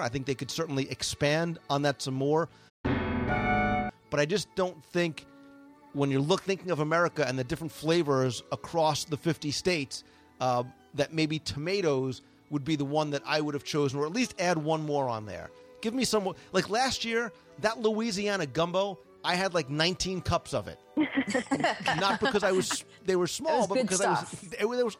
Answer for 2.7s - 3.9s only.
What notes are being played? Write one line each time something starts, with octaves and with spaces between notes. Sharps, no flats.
E1 D2 G2 B2
D1 G#1 G#3 A4 D5 F#5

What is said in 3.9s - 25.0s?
but I just don't think when you're look thinking of America and the different flavors across the 50 states, uh, that maybe tomatoes would be the one that I would have chosen, or at least add one more on there. Give me some like last year that Louisiana gumbo. I had like 19 cups of it, not because I was they were small, but because I was it, was- it was